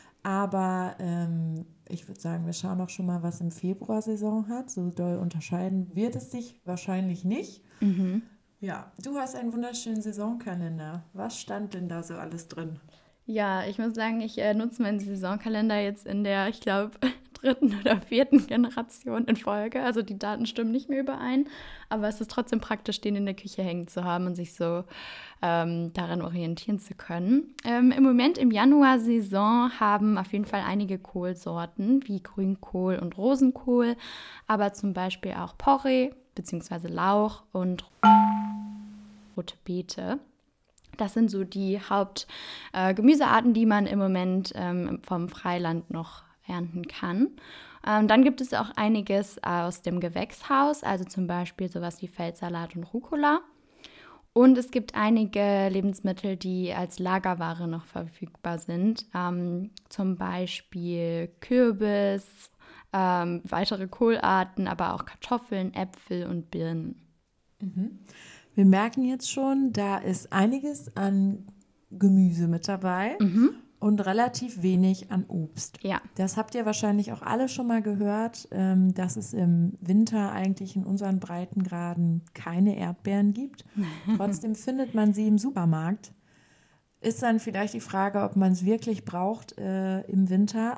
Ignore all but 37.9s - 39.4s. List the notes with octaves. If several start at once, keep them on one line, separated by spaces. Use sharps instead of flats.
G#3 A5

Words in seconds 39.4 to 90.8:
rote Beete. Das sind so die Hauptgemüsearten, äh, die man im Moment ähm, vom Freiland noch ernten kann. Ähm, dann gibt es auch einiges aus dem Gewächshaus, also zum Beispiel sowas wie Feldsalat und Rucola. Und es gibt einige Lebensmittel, die als Lagerware noch verfügbar sind, ähm, zum Beispiel Kürbis, ähm, weitere Kohlarten, aber auch Kartoffeln, Äpfel und Birnen. Mhm. Wir merken jetzt schon, da ist einiges an Gemüse mit dabei. Mhm und relativ wenig an Obst. Ja. Das habt ihr wahrscheinlich auch alle schon mal gehört, ähm, dass es im Winter eigentlich in unseren Breitengraden keine Erdbeeren gibt. Trotzdem findet man sie im Supermarkt. Ist dann vielleicht die Frage, ob man es wirklich braucht äh, im Winter,